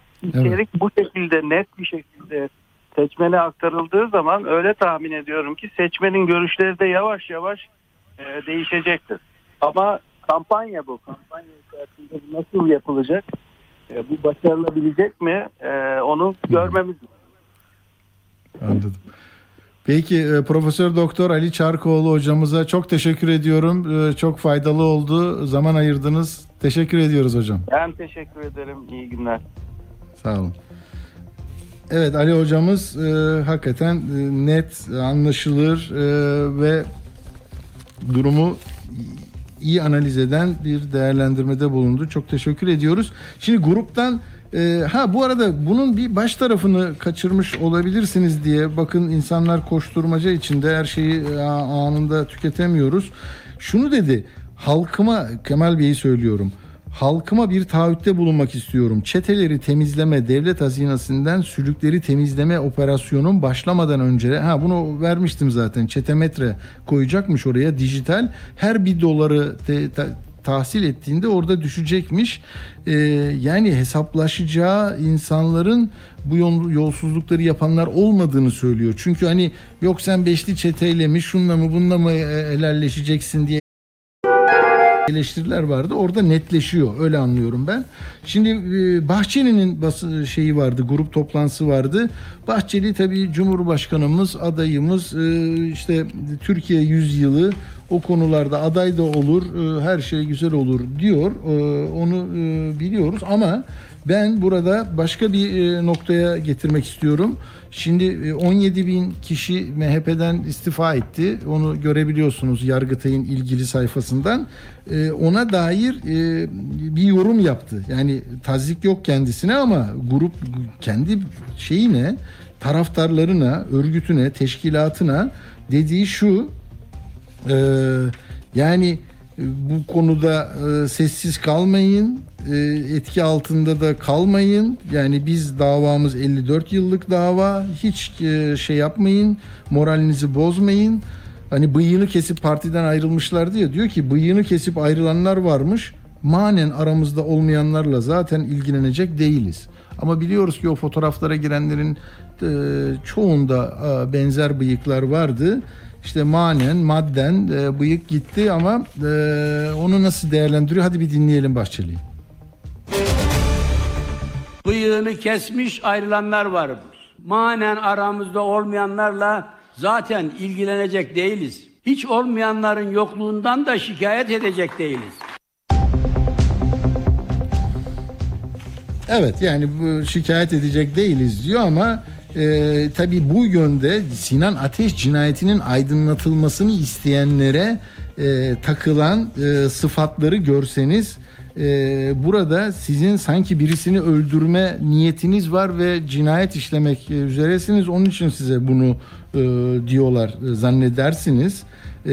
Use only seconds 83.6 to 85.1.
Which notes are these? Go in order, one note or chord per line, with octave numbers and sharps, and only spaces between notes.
G4 B4
A#4 F5 G#5
G4
F5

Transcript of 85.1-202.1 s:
eleştiriler vardı. Orada netleşiyor. Öyle anlıyorum ben. Şimdi e, Bahçeli'nin şeyi vardı. Grup toplantısı vardı. Bahçeli tabii Cumhurbaşkanımız, adayımız e, işte Türkiye yüzyılı o konularda aday da olur, e, her şey güzel olur diyor. E, Onu e, biliyoruz ama ben burada başka bir noktaya getirmek istiyorum. Şimdi e, 17 bin kişi MHP'den istifa etti. Onu görebiliyorsunuz Yargıtay'ın ilgili sayfasından. Ona dair bir yorum yaptı. Yani tazik yok kendisine ama grup kendi şeyine, taraftarlarına, örgütüne, teşkilatına dediği şu ee, yani e, bu konuda e, sessiz kalmayın, e, etki altında da kalmayın. Yani biz davamız 54 yıllık dava. Hiç e, şey yapmayın, moralinizi bozmayın. Hani bıyığını kesip partiden ayrılmışlar diye diyor ki bıyığını kesip ayrılanlar varmış. Manen aramızda olmayanlarla zaten ilgilenecek değiliz. Ama biliyoruz ki o fotoğraflara girenlerin e, çoğunda e, benzer bıyıklar vardı. İşte manen, madden e, bıyık gitti ama e, onu nasıl değerlendiriyor? Hadi bir dinleyelim Bahçeli'yi. Bıyığını kesmiş ayrılanlar varmış. Manen aramızda olmayanlarla zaten ilgilenecek değiliz. Hiç olmayanların yokluğundan da şikayet edecek değiliz. Evet yani bu şikayet edecek değiliz diyor ama e, tabii bu yönde Sinan Ateş cinayetinin aydınlatılmasını isteyenlere e, takılan e, sıfatları görseniz e, burada sizin sanki birisini öldürme niyetiniz var ve cinayet işlemek üzeresiniz. Onun için size bunu e, diyorlar e, zannedersiniz. E,